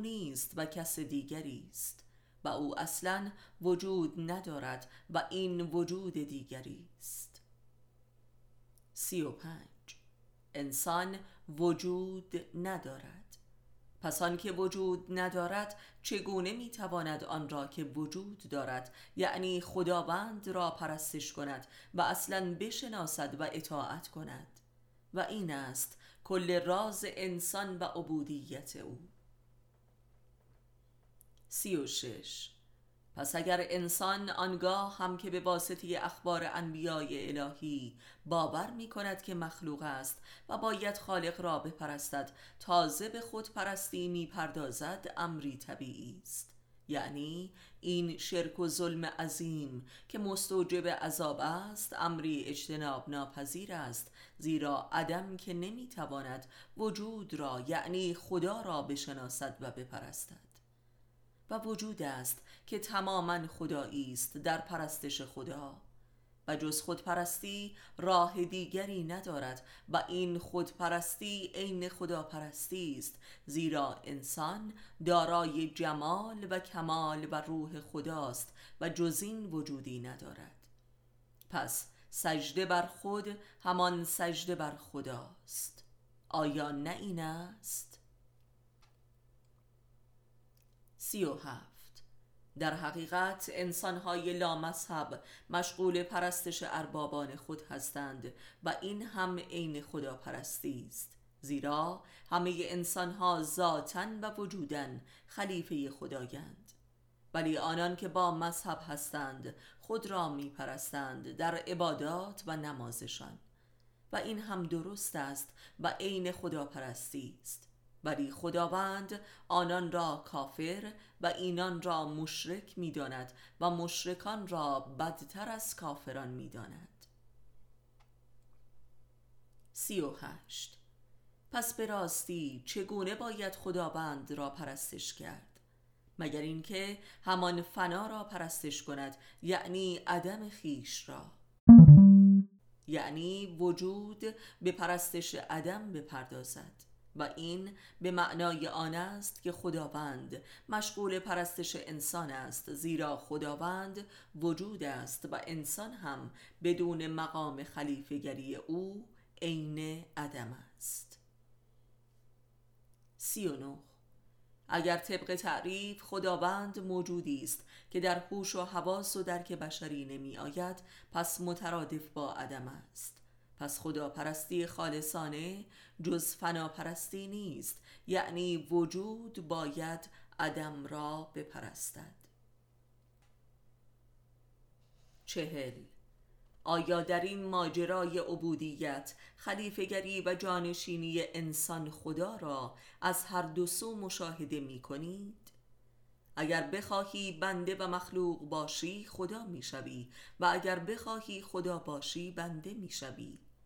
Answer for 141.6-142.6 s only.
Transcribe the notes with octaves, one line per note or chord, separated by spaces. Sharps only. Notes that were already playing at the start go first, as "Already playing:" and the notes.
A#3
E3
D3
G3